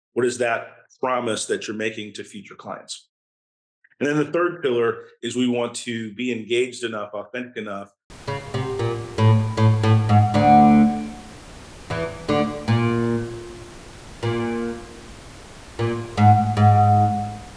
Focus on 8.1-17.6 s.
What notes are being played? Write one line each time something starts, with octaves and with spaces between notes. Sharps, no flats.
C#3
C3
A#2
A2
A2
A2
G#2
D2 D3
E2 E3
D2 D3
A#2
A#2
A#2
G#2
G#2